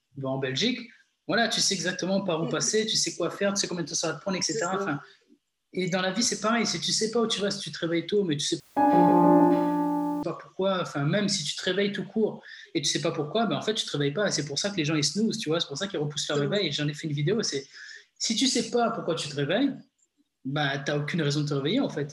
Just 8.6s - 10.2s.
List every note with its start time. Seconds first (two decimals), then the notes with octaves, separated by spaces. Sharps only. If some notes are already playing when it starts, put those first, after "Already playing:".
8.76 D4 G#5
8.93 F3
9.08 F3
9.24 D4
9.39 D4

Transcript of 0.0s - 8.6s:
va en Belgique, voilà, tu sais exactement par où mm. passer, tu sais quoi faire, tu sais combien de temps ça va te prendre, etc. Enfin, et dans la vie, c'est pareil. Si tu sais pas où tu vas, si tu te réveilles tôt, mais tu sais